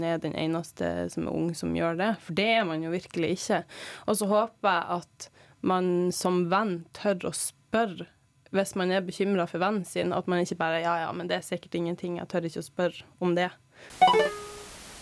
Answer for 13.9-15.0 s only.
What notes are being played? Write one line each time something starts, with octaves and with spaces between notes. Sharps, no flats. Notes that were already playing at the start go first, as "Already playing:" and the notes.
F#5
B5
A4
D5
G#4